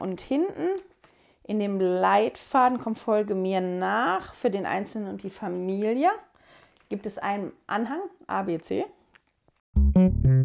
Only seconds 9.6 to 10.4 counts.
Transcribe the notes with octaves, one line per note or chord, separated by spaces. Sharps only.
C#2
F#3
D1
C3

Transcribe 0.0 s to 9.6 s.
Und hinten in dem Leitfaden, komm folge mir nach, für den Einzelnen und die Familie, gibt es einen Anhang ABC.